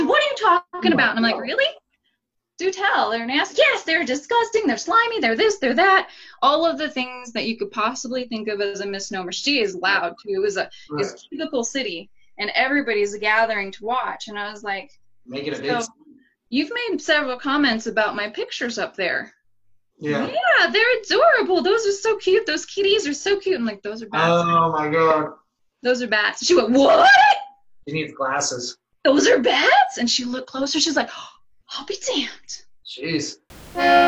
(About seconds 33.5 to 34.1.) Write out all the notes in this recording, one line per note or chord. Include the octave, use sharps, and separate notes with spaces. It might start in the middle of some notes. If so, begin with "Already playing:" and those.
C#4 F4